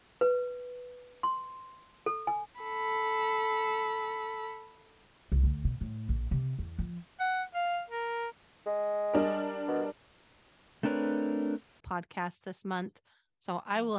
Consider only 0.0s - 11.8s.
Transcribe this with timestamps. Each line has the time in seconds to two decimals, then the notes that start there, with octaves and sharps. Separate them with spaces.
0.21 B4
1.23 C6
2.06 A4
2.27 G#5
2.61 A4 B5
5.32 C2
5.43 D2
5.64 B2
5.81 A2
6.09 A#1
6.31 C3
6.59 E2
6.79 F3
7.20 F#5
7.55 F5
7.90 A#4
8.66 G#3
9.14 G3 D4 A#4
9.68 B2
10.83 A3 C4 D4 A#4 B4 C#5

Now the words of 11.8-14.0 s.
podcast this month. So I will